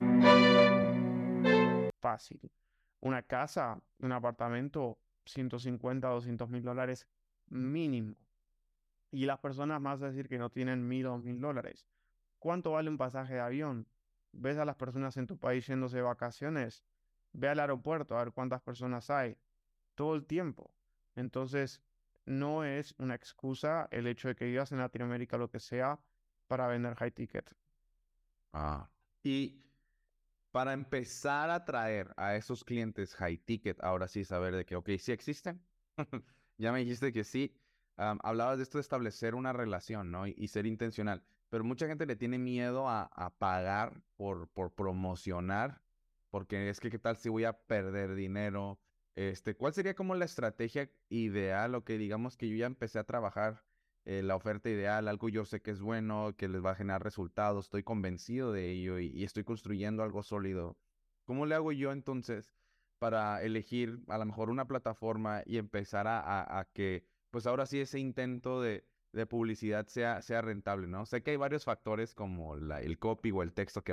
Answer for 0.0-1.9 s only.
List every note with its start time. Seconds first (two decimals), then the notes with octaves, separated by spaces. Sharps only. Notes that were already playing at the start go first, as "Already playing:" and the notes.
Already playing: B2 G3
0.24 B4 D5
0.84 B2 F#3
1.45 A4 C5